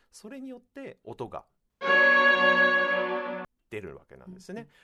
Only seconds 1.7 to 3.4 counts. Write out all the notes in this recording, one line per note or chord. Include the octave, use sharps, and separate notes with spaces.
F#3 B3 D4 C#5
F#3 B3 D4
F#3 B3 D4